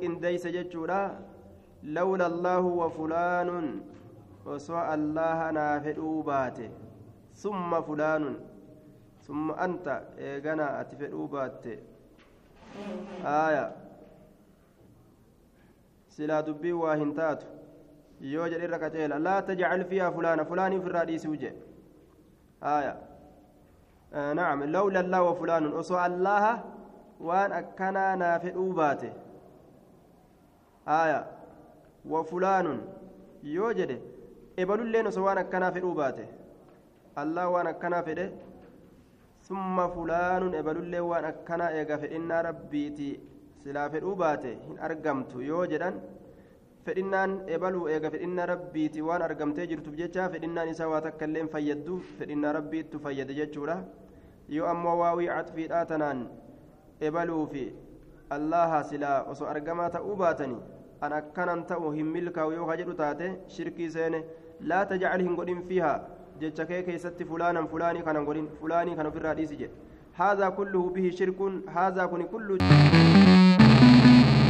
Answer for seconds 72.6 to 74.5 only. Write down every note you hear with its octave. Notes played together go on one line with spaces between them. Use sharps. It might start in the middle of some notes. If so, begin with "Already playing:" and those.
Already playing: F#2
D3
E3
G3
F#3
D2 C3 A3
B3
B3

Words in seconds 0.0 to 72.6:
qindeeyse jechuudha lawla allaahu wa fulaanun osoo allaha naa fedhuu baate summa fulaanun summa anta eegana ati fedhuu baatte aya silaa dubbii waa hin taatu yoo jedhe irra qaceela laa tajcal fiiha fulaana fulaanii ofirraa aya نعم لولا الله وفلان أصو الله akkanaa naa fedhuu baate aya wa fulaanun yoo jedhe ebalulleen osoo waan akkanaa fedhuu baate allah waan akkanaa fedhe summa fulaanun ebalulleen waan akkanaa eega fedhinnaa rabbiiti silaa fedhuu baate hin argamtu yoo jedhan fedhinnaan ebaluu eega fedhinnaa rabbiiti waan argamtee jirtuuf jecha fedhinnaan isaa waa takka illee fayyaddu fedhinnaa rabbiittu fayyade jechuudha yoo ammoo waawii catfiidhaa tanaan ebaluu fi allaha silaa osoo argamaa ta'uu baatanii an akkanan ta'u hin milkaa'u yoo jedhu taate shirkii seene laa tajcal hin godhin fiihaa jecha kee keessatti fulaanan fulaanii kanan godhin fulaanii kan ofirraa dhiisi jedhe هذا كله به شرك هذا كن كله